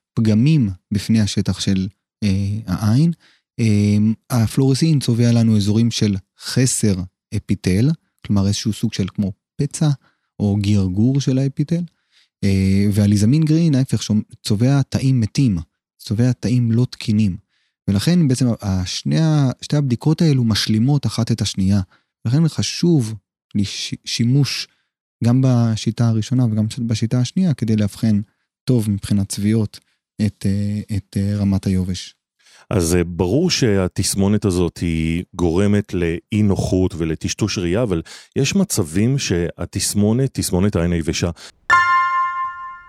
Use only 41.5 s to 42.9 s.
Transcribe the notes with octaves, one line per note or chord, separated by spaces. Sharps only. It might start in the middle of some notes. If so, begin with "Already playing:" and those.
C6 F6 A6